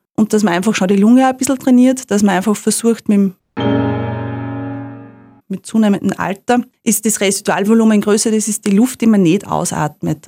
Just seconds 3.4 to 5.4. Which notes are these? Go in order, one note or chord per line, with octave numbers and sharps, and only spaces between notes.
F#2 A#2 G#3 G7